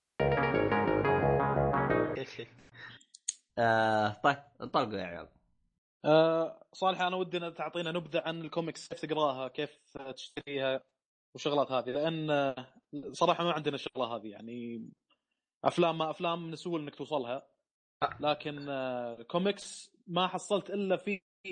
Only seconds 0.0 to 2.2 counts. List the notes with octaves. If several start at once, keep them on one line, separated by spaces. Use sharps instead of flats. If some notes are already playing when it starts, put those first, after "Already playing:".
C#2 A#4
A#4
C#3 A#3 C#4
A#4
G#1 C#5
G#2 G#3 C#4 A#4
G#1 A#4
F#2 C#3 G#4
C#2
C#3 G#3
C#2
C#3 F#3 A#3 C#4
A#1 D#4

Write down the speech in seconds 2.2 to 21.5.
آه طيب انطلقوا يا عيال. أه صالح أنا ودي إن تعطينا نبذة عن الكوميكس كيف تقراها كيف تشتريها؟ وشغلات هذه لأن آه، صراحة ما عندنا الشغله هذه يعني أفلام ما أفلام من السهول إنك توصلها. لكن آه، كوميكس ما حصلت إلا في